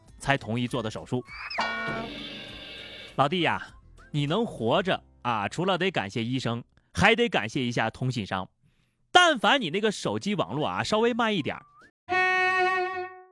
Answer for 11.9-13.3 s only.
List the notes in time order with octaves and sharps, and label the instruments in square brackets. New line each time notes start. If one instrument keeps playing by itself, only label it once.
[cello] F#4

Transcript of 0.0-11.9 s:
才同意做的手术。老弟呀，你能活着啊，除了得感谢医生，还得感谢一下通信商。但凡你那个手机网络啊稍微慢一点，